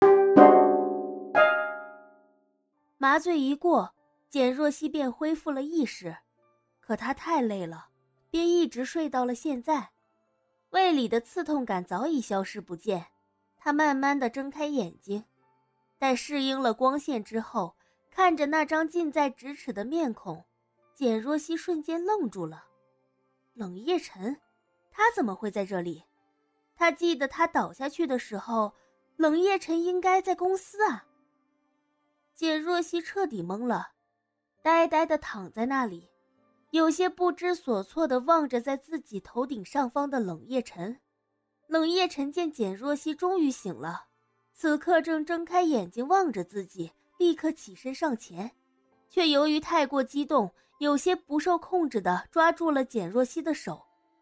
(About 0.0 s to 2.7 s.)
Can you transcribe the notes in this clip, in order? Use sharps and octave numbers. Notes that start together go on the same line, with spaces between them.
G4
G#3 C#4 D4 F#4 C5 D#5
D#5 F5 G#5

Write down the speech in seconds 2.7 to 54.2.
麻醉一过，简若曦便恢复了意识，可她太累了，便一直睡到了现在。胃里的刺痛感早已消失不见，她慢慢地睁开眼睛，待适应了光线之后，看着那张近在咫尺的面孔，简若曦瞬间愣住了。冷夜晨，他怎么会在这里？他记得他倒下去的时候，冷夜晨应该在公司啊。简若曦彻底懵了，呆呆的躺在那里，有些不知所措的望着在自己头顶上方的冷夜晨。冷夜晨见简若曦终于醒了，此刻正睁开眼睛望着自己，立刻起身上前。却由于太过激动，有些不受控制的抓住了简若曦的手，